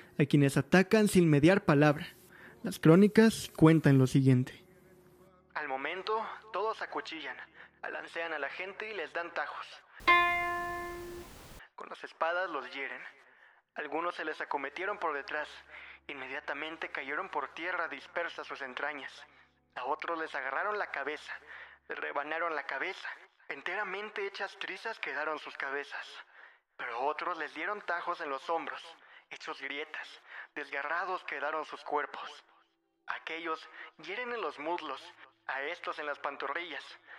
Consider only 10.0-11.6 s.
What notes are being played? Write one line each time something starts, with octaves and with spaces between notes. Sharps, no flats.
F4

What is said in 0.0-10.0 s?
a quienes atacan sin mediar palabra. Las crónicas cuentan lo siguiente. Al momento, todos acuchillan, alancean a la gente y les dan tajos.